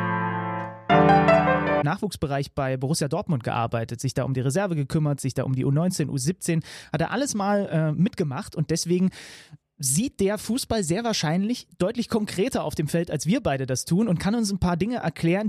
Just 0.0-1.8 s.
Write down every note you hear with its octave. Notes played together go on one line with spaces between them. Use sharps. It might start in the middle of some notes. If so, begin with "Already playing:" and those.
Already playing: A2 F3
E2 D3 G3 F5
G5
E5
C5
D5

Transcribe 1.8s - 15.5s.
Nachwuchsbereich bei Borussia Dortmund gearbeitet. Sich da um die Reserve gekümmert, sich da um die U19, U17. Hat er alles mal äh, mitgemacht. Und deswegen sieht der Fußball sehr wahrscheinlich deutlich konkreter auf dem Feld, als wir beide das tun und kann uns ein paar Dinge erklären,